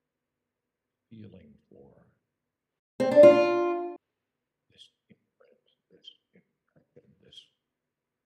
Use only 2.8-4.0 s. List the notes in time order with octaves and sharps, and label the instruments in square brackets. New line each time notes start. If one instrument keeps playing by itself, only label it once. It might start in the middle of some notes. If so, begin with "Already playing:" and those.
[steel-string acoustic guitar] C4
D4
F4